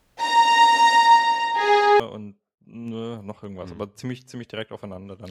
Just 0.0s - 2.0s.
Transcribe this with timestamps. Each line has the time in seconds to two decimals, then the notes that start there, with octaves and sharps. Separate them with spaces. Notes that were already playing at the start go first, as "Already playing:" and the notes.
0.20 A#5
1.57 G#4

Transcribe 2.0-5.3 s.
und Nö, noch irgendwas, mhm. aber ziemlich, ziemlich direkt aufeinander dann.